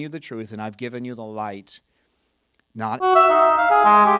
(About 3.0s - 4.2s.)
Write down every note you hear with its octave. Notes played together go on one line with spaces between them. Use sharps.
F#4
E5
D#4
F5
G#4
G#3
G4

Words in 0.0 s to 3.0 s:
you the truth and I've given you the light. Not